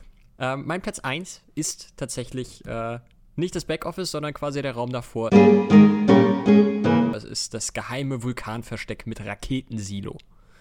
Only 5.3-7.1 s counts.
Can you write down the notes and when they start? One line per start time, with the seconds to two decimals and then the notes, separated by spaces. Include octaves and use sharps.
5.32 G3 A#3 C#4 G#4
5.70 D#3 G#3 D#4 A#4
6.08 A#2 G3 C#4 G4 A#4
6.46 G#3 C#4 G#4
6.84 C#3 E3 A#3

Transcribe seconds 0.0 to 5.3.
Ähm, mein Platz 1 ist tatsächlich äh, nicht das Backoffice, sondern quasi der Raum davor.